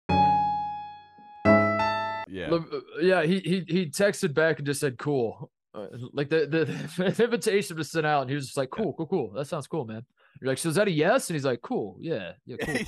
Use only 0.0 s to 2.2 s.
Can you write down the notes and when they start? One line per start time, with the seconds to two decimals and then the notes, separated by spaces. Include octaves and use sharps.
0.09 F#2 D3 F#3 G#5
1.45 G#2 G#3 C#4 E4 E5
1.79 A5